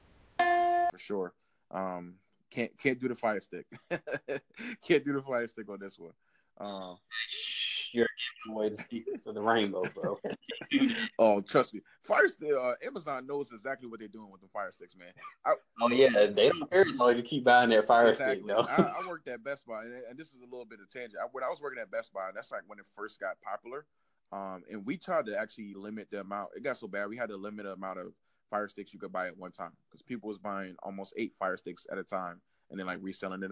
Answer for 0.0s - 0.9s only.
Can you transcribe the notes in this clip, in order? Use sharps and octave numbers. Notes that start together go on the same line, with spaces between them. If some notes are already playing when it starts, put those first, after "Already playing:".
F4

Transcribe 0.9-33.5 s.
for sure. Um, can't can't do the fire stick. can't do the fire stick on this one. Um, you're giving away the secrets of the rainbow bro oh, trust me, fire stick. Uh, Amazon knows exactly what they're doing with the fire sticks, man. I, oh yeah they don't care though to keep buying their fire stick exactly. though I, I worked at Best Buy, and, and this is a little bit of tangent. I, when I was working at Best Buy, that's like when it first got popular. Um, and we tried to actually limit the amount. It got so bad we had to limit the amount of fire sticks you could buy at one time because people was buying almost eight fire sticks at a time and then like reselling it.